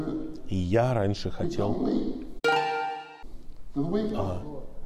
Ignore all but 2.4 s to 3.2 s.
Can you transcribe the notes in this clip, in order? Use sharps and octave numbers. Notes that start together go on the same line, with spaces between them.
A#4 G5 A5 A#5